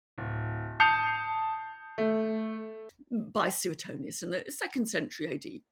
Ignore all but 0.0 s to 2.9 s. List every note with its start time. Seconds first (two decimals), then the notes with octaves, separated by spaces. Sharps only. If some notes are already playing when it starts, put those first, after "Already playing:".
0.18 D1
0.80 A5 D#6 G6 C7 C#7 F7
1.98 A3